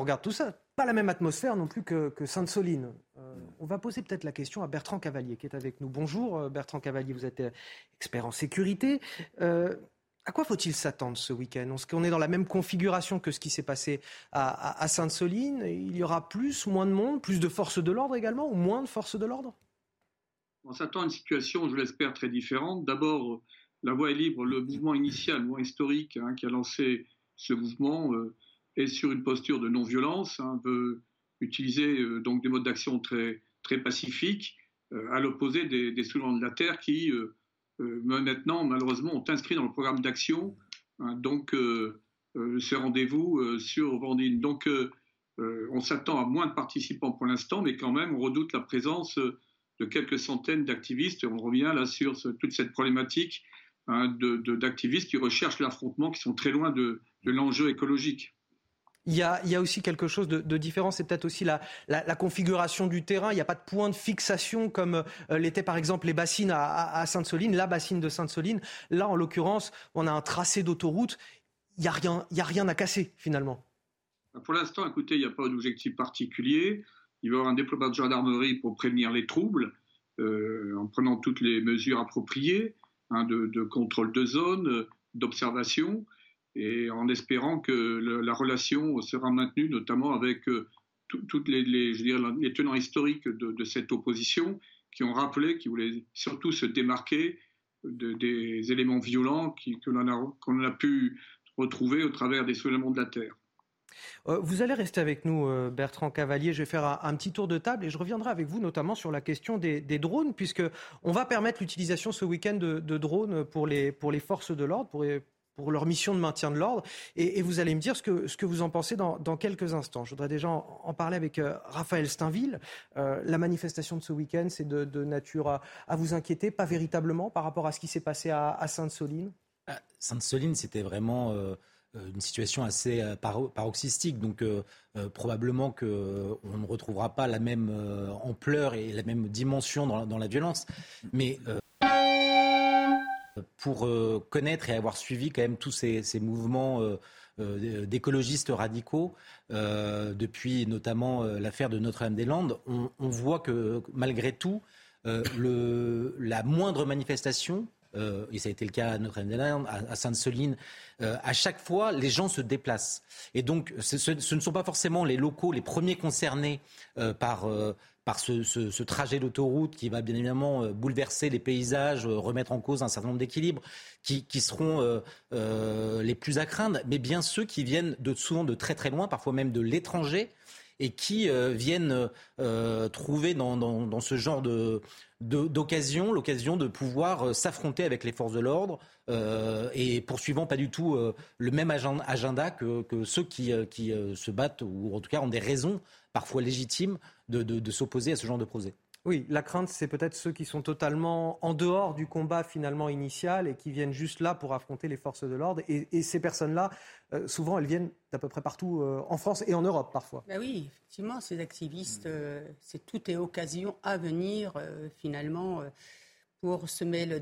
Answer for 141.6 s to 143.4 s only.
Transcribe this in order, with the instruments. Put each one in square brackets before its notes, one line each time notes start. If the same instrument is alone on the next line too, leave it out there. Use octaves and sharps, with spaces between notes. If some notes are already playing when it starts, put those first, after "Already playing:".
[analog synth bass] C#4 [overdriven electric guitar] G5